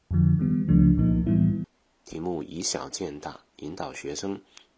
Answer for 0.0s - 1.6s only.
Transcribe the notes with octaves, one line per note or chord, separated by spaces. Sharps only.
F2 D3 F3
D#3 G3 B3
C#2 C#3 F3 A3 D4
C2 A#2 F3 A#3 D#4
A2 E3 G3 B3 E4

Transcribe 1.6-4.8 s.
题目以小见大，引导学生